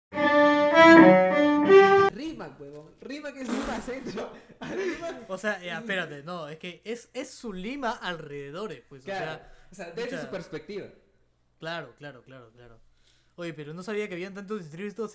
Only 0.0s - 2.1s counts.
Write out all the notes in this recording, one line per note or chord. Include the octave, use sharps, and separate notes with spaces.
D4
E4
F#3
D4
G4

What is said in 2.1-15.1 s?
Rimac, huevón. Rimac es Lima centro. O sea, ya, espérate, no, es que es, es su Lima alrededores, pues, Claro. o O sea, sea, desde su perspectiva. Claro, claro, claro, claro. Oye, pero no sabía que habían tantos distritos